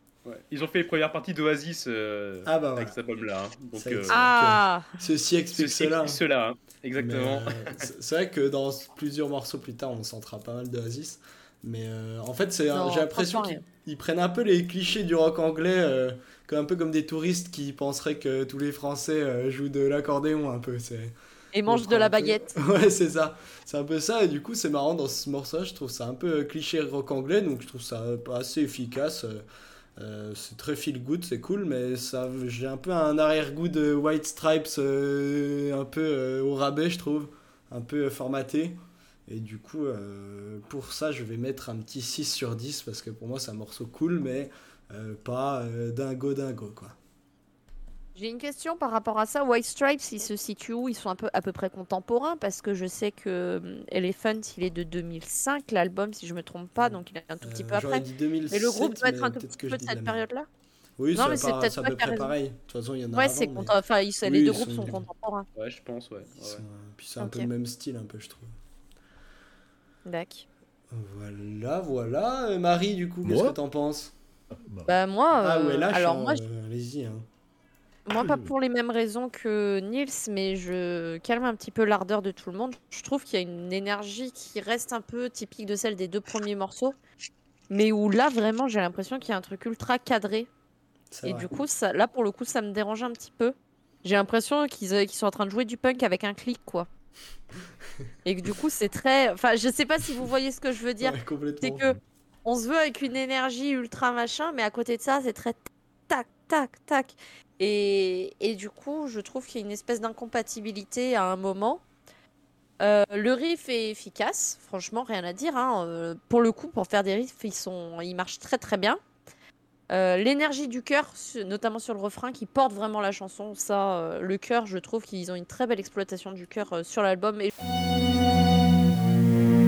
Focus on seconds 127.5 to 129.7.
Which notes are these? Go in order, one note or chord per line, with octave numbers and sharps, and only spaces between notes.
F2 F3 B3 F#5
A#2 F3 A#3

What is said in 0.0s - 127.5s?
ouais, ils ont fait les premières parties d'Oasis euh, ah bah avec cet album-là. hein. Donc, euh. Ah Ceci explique ceci cela. explique cela, hein. exactement. Euh, c'est vrai que dans plusieurs morceaux plus tard, on sentira pas mal d'Oasis. Mais euh, en fait, j'ai l'impression qu'ils ils prennent un peu les clichés du rock anglais, euh, comme, un peu comme des touristes qui penseraient que tous les Français euh, jouent de l'accordéon un peu. C'est Et mange de la baguette. Ouais, c'est ça. C'est un peu ça. Et du coup, c'est marrant dans ce morceau. Je trouve ça un peu cliché rock anglais. Donc, je trouve ça assez efficace. Euh, c'est très feel good, c'est cool. Mais ça, j'ai un peu un arrière-goût de White Stripes, euh, un peu euh, au rabais, je trouve. Un peu formaté. Et du coup, pour ça, je vais mettre un petit 6 sur 10. Parce que pour moi, c'est un morceau cool, mais pas dingo dingo, quoi. J'ai une question par rapport à ça. White Stripes, ils se situent où? Ils sont un peu à peu près contemporains parce que je sais que hum, Elephant, il est de 2005, l'album, si je me trompe pas, donc il est un tout petit Euh, peu J'aurais après. dit 2007, Mais le groupe doit être un tout petit peu je de cette période-là. Oui, Non, c'est mais c'est pas- peut-être c'est à toi peu près pareil. De toute façon, il y en a Ouais, avant, c'est mais content- enfin, ils- Oui, les deux groupes sont contemporains. Ouais, je pense, ouais. ouais. sont- Puis c'est un peu le même style, un peu, je trouve. D'accord. Voilà, voilà. Euh, Marie, du coup, qu'est-ce que t'en penses? Bah, Bah moi, Ah euh, ouais, lâche, alors hein, moi, je- euh, allez-y. hein. Moi pas pour les mêmes raisons que Nils, mais je calme un petit peu l'ardeur de tout le monde. Je trouve qu'il y a une énergie qui reste un peu typique de celle des deux premiers morceaux, mais où là vraiment j'ai l'impression qu'il y a un truc ultra cadré Et vrai. du coup, ça, là, pour le coup, ça me dérange un petit peu. J'ai l'impression qu'ils euh, sont en train de jouer du punk avec un clic, quoi. Et que du coup, c'est très. Enfin, je sais pas si vous voyez ce que je veux dire. Ouais. C'est que on se veut avec une énergie ultra machin, mais à côté de ça, c'est très tac, tac, tac. Et, du coup, je trouve qu'il y a une espèce d'incompatibilité à un moment. Euh, le riff est efficace, franchement, rien à dire. hein. Euh, pour le coup, pour faire des riffs, ils, sont, ils marchent très très bien. Euh, L'énergie du chœur, su- notamment sur le refrain, qui porte vraiment la chanson, ça, le chœur, je trouve qu'ils ont une très belle exploitation du chœur sur l'album, et